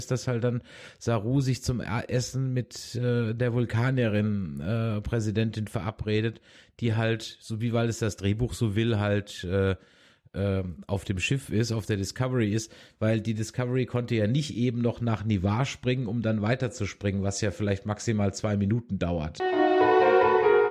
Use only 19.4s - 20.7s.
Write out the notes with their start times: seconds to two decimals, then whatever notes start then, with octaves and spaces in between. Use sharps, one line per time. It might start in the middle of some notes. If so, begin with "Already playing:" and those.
Already playing: F#4
19.52 D#4 F4
19.80 A4 B4
20.01 A#4 C5
20.21 A4 B4
20.43 G#4 A#4